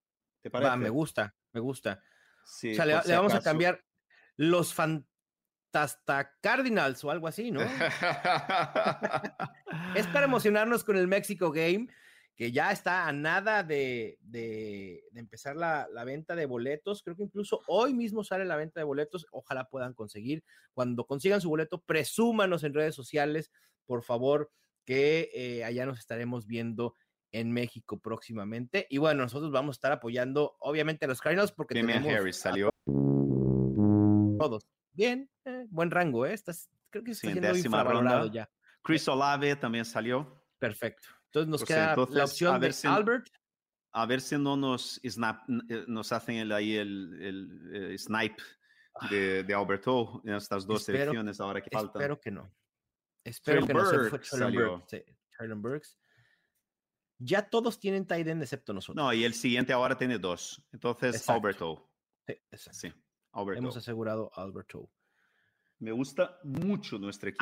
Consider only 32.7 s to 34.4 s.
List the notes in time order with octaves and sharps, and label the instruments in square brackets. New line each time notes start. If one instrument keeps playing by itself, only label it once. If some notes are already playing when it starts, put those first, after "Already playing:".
[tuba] C#2
C2
G#2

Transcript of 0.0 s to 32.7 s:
¿Te parece? me gusta, me gusta. Sí, o sea, le, vamos a cambiar los Fantasta Cardinals o algo así, ¿no? es para emocionarnos con el México Game que ya está a nada de, empezar la, venta de boletos. Creo que incluso hoy mismo sale la venta de boletos. Ojalá puedan conseguir. Cuando consigan su boleto, presúmanos en redes sociales, por favor, que eh, allá nos estaremos viendo en México próximamente. Y bueno, nosotros vamos a estar apoyando, obviamente, a los Cardinals porque tenemos Harris salió.